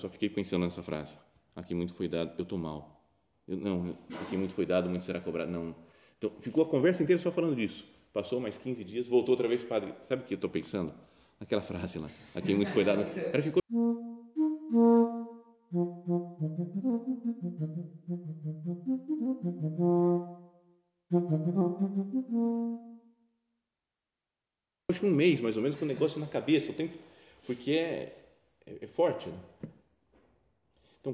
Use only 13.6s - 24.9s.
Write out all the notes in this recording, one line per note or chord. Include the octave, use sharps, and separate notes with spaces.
A#3
D#4
A#3
F3
F3
D#3
F3
G3
C4
A#3
C4
A#3
F3
D#3
F3
F3
D#3
D#3
F3
C4
D#4
A#3
C4
F3
D#3
F3
F3
D#3
F3
G3
F3
G3
G3
C4
A#3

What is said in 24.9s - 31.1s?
acho que um mês mais ou menos com o negócio na cabeça, o tempo, porque é, é, é forte. Né? Então,